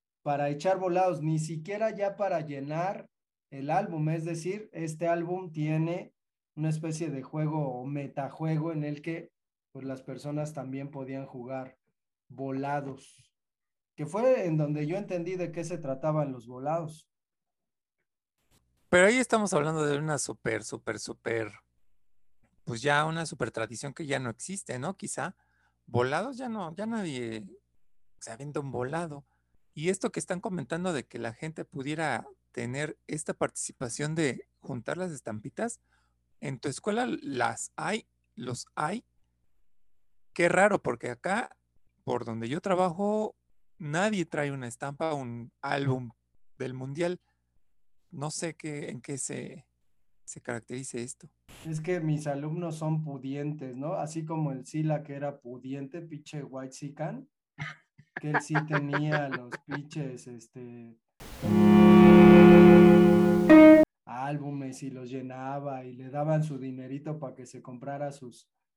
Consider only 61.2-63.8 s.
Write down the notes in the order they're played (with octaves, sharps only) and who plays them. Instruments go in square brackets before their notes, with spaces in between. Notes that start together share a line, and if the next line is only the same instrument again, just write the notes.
[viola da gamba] G#2 F3
[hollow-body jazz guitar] D#4